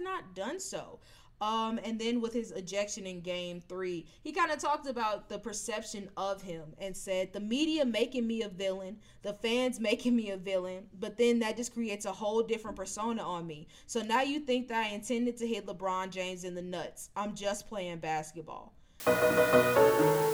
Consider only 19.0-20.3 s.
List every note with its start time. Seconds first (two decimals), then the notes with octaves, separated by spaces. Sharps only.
19.07 B1 B4 D#5
19.22 B4 D#5
19.30 B1
19.37 B4 D#5
19.53 B2 B4 D#5
19.75 C#2 A4 C#5
19.99 D#3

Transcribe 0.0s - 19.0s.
not done so. Um, and then with his ejection in game three, he kind of talked about the perception of him and said, The media making me a villain, the fans making me a villain, but then that just creates a whole different persona on me. So now you think that I intended to hit LeBron James in the nuts. I'm just playing basketball.